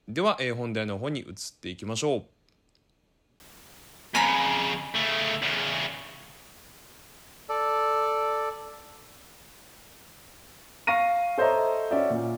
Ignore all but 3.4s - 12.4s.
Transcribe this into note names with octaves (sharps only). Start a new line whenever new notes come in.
F2 C#3 G#5 A#5 B5
C#3 A3
E2 C#3
A4 D5
F5 C#6 A#6 D#7
A4 C5 C#5 D#5 E5 A#5
C#4 F#4 D5 E5
A#2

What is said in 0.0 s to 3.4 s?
では、え本題の方に移っていきましょう。